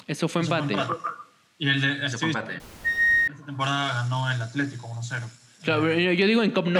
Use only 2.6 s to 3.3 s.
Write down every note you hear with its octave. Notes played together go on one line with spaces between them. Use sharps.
A#6